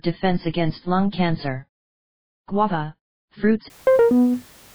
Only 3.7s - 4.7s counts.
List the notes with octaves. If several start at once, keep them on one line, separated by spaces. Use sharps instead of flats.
C5
A#4
B3